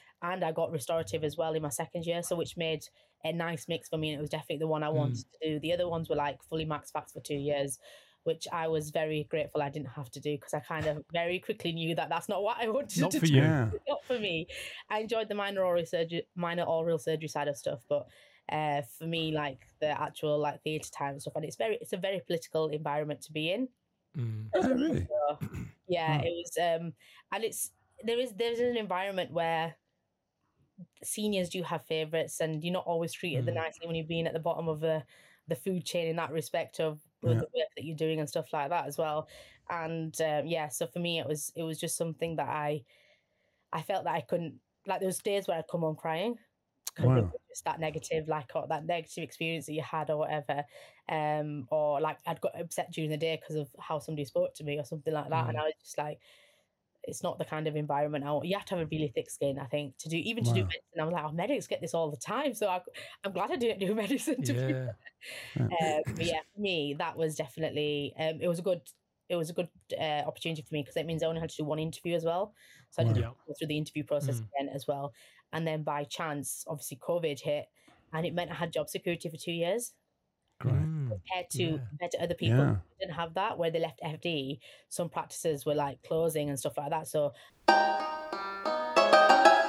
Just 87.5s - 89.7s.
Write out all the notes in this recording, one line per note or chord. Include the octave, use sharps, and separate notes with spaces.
G#3 G5 A#5
D#4
G3
B3 D#4
G#3 C#5 E5
D#5 G5
C#4 E4 G5 A#5
E5 G#5